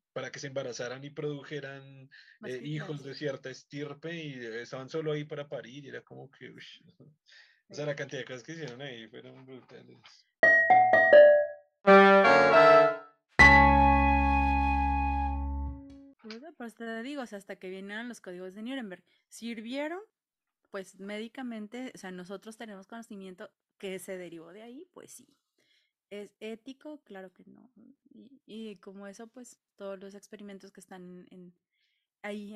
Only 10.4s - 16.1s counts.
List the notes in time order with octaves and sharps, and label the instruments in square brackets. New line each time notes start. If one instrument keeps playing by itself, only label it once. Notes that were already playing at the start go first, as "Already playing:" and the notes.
[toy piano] E5
F#5
E5
D5
[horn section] G3
F#2 D3 A#3 A#4 C#5
D3 D#3 A#4 E5
[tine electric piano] C#2 A5 C#6 [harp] C#4 [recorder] G#5 [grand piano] B6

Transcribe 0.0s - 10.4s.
para que se embarazaran y produjeran eh, hijos de cierta estirpe y estaban solo ahí para parir y era como que, o sea, la cantidad de cosas que hicieron ahí fueron brutales.